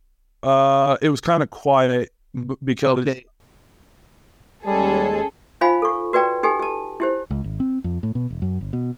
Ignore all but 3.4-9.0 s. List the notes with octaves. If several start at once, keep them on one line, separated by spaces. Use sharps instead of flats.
D#2 G3 G#3 C#4 G#4 A4 A5
D#4 F4 C5 F5 G#5 B5
A4 C#6
F#4 B4 D5 G5 A#5
D#4 G4 A4 G#5
G4 A5
E4 G4 C5
C#2
G#1
C4
F2
A2
B2
E1
F#2
G1
B2